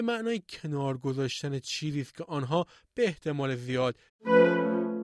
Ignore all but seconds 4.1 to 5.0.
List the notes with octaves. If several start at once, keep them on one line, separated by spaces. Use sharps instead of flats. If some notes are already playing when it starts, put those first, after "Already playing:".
F3 A3 C#4 B4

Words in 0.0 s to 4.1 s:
معنای کنار گذاشتن چیزی است که آنها به احتمال زیاد